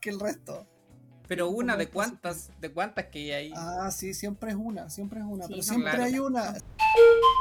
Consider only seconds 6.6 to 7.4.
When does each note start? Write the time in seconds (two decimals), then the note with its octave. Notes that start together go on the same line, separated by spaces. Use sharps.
6.80 A5
6.96 A#4
7.22 C6